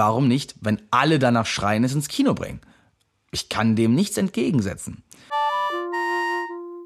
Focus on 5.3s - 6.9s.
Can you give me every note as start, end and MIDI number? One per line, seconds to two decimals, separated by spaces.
5.32 5.84 74
5.32 5.49 81
5.51 5.70 83
5.72 6.48 65
5.93 6.54 82
6.48 6.83 65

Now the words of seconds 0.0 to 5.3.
warum nicht, wenn alle danach schreien, es ins Kino bringen? Ich kann dem nichts entgegensetzen.